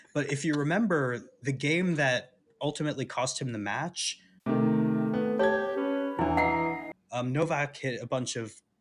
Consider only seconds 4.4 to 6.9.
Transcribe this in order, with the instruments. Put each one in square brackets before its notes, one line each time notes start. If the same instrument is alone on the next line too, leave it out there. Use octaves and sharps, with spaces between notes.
[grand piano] C3 D#3 [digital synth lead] A3
[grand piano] B3
[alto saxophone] G4 [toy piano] C#5 [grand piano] A5 G#6
[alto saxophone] C#4 [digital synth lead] B4
[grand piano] E2 [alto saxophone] E3 [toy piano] D4 E4
[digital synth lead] D#5 [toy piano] F#5 [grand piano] A#5 C7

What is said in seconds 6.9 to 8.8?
um, Novak hit a bunch of